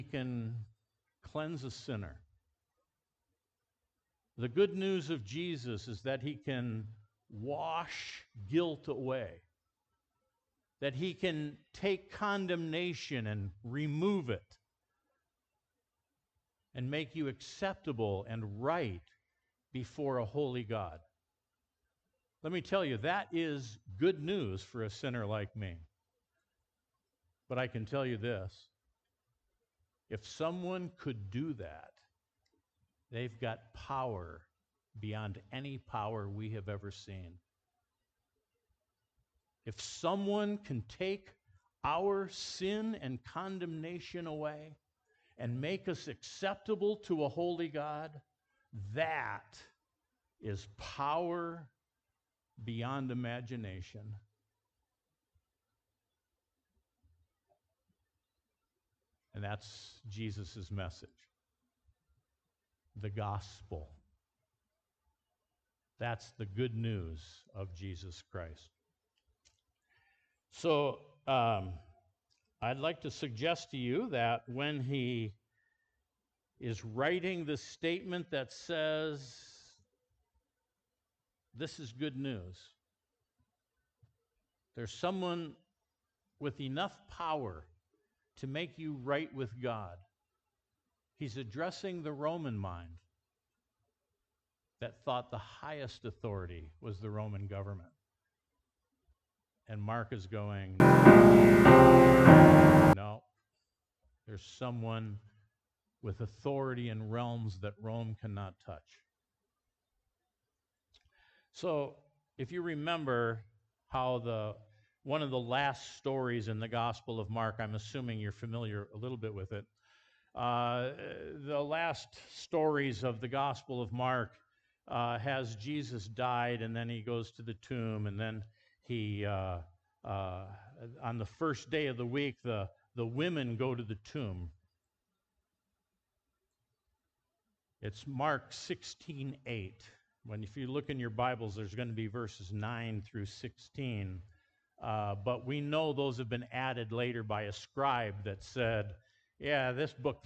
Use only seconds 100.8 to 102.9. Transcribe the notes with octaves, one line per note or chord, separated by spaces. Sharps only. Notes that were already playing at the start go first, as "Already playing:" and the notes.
Already playing: F1 F2 D#3 G3
C2 A#2 F3 G#3
C#2 C3 F3 C4
G1 F2 D#3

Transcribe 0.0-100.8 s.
can cleanse a sinner. The good news of Jesus is that he can wash guilt away, that he can take condemnation and remove it, and make you acceptable and right before a holy God. Let me tell you, that is good news for a sinner like me. But I can tell you this if someone could do that, They've got power beyond any power we have ever seen. If someone can take our sin and condemnation away and make us acceptable to a holy God, that is power beyond imagination. And that's Jesus' message the gospel. That's the good news of Jesus Christ. So, um, I'd like to suggest to you that when he is writing the statement that says, This is good news, there's someone with enough power to make you right with God He's addressing the Roman mind that thought the highest authority was the Roman government. And Mark is going,